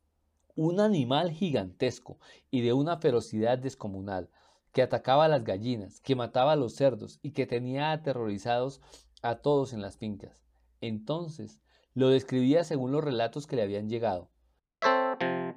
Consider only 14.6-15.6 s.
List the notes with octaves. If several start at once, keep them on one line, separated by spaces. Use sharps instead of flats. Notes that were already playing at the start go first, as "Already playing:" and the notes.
C4 A4 C5 C#5 E5
C3 F3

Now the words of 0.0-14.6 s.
Un animal gigantesco y de una ferocidad descomunal, que atacaba a las gallinas, que mataba a los cerdos y que tenía aterrorizados a todos en las fincas. Entonces lo describía según los relatos que le habían llegado,